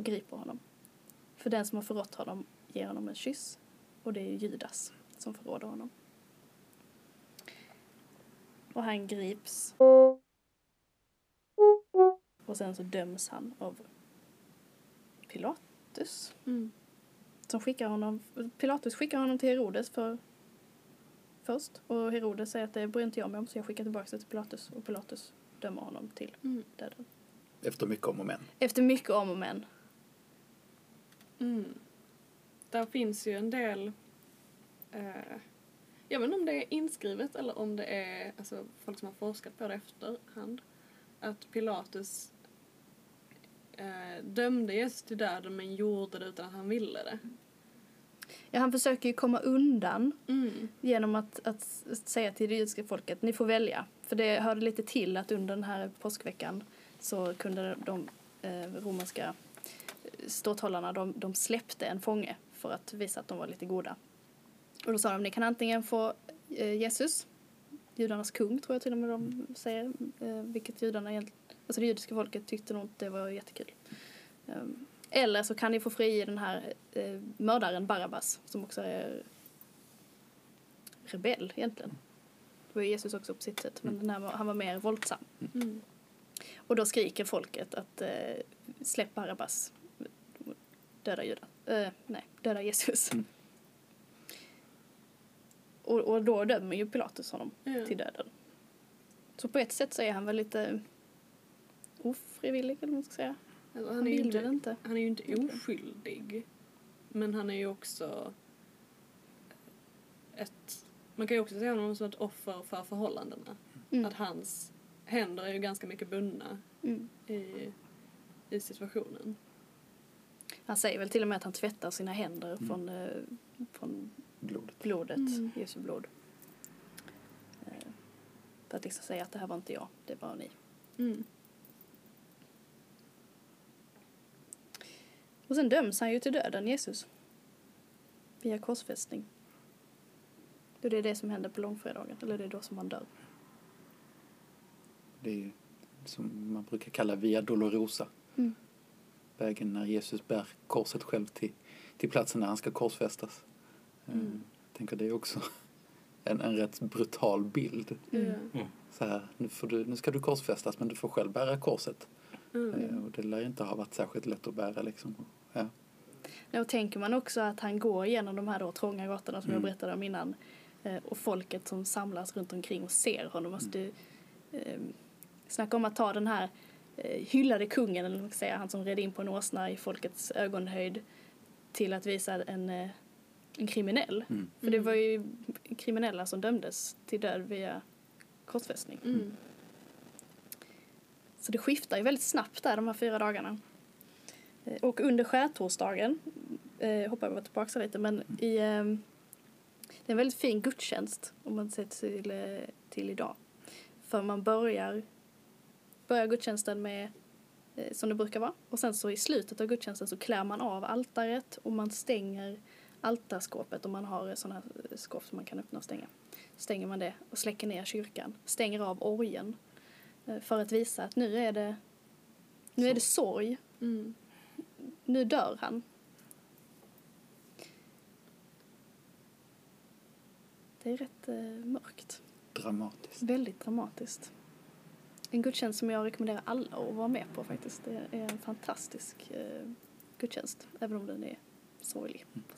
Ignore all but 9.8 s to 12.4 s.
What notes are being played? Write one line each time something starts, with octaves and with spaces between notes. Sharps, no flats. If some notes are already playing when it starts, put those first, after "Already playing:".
Already playing: C4
G#4
F#4